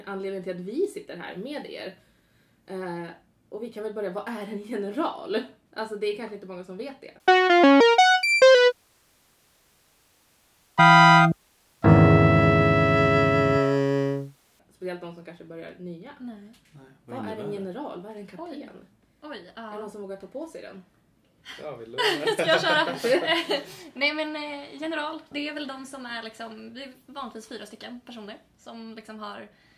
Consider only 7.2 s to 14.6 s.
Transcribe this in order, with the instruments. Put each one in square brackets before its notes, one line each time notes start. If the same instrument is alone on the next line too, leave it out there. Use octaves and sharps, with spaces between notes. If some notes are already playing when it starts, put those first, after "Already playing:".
[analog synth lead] F#4
F4
C#4
A#4
F#5
D7
C5
B4
[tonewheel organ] E3 [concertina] F5 G5 D#6 [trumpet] B5
[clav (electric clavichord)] G#1 E2 A#4 [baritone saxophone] C#3 [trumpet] E5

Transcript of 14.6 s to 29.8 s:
Speciellt de som kanske börjar nya. Nej. Nej, Vad är en general? Vad är en kapten? Oj. Oj, Är det någon som vågar ta på sig den? Ja, vill du? Ska jag köra? Nej men eh, general, det är väl de som är liksom, vi är vanligtvis fyra stycken personer som liksom har